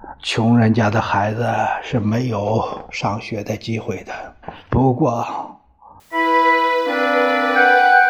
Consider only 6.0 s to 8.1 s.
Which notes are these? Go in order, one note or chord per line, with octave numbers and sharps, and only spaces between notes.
E4 B4 B5
A#3 C4 D4
F#5 G5